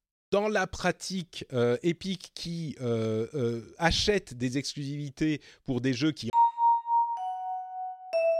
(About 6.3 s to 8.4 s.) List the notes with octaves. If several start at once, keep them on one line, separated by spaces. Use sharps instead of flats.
A#5
F#5
E5